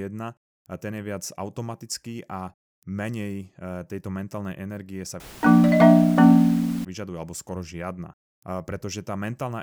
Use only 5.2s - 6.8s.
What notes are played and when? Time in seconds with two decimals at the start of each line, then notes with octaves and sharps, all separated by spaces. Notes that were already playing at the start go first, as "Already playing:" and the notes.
5.43 F3 A#3 D4
5.64 D5
5.72 D#5
5.80 F3 A#3 D4 E5
6.18 F3 A#3 C#4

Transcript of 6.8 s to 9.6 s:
vyžaduje, alebo skoro žiadna. Pretože tá mentálna